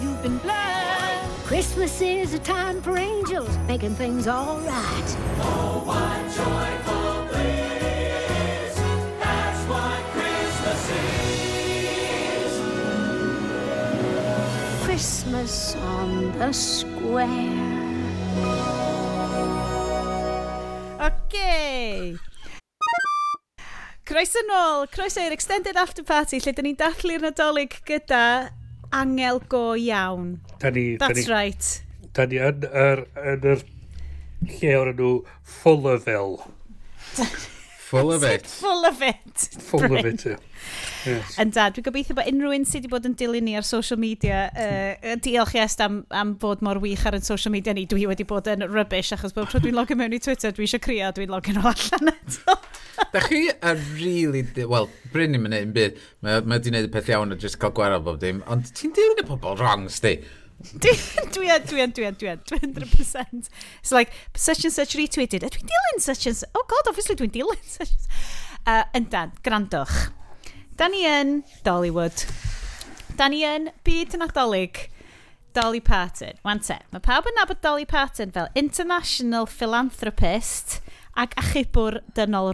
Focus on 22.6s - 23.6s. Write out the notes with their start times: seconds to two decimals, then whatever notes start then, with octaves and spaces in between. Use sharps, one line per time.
22.82 D#6
22.87 A#5
22.93 F5
22.99 G6
23.05 D6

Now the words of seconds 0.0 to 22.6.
you've been blessed. Christmas is a time for angels, making things all right. Christmas on the square. Okay.